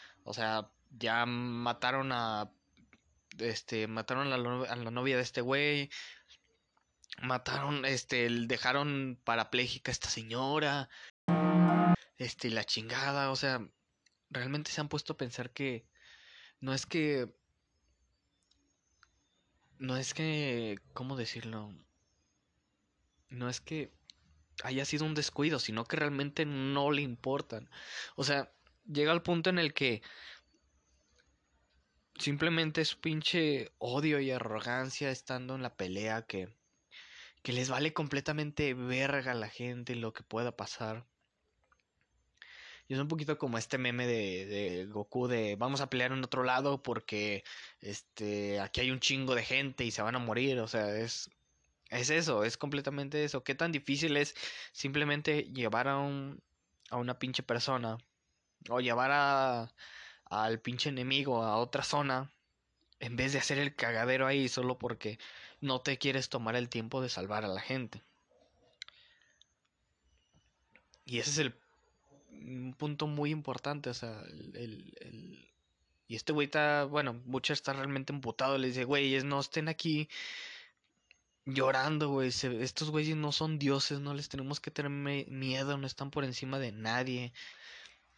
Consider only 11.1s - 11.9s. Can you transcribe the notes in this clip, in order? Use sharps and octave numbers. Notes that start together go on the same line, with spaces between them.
D#3 F3
G#3 F4